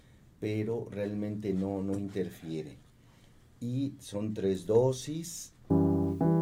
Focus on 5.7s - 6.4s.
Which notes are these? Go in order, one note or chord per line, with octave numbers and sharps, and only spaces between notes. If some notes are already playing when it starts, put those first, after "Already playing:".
Already playing: F#2 E3 G3
E3 G3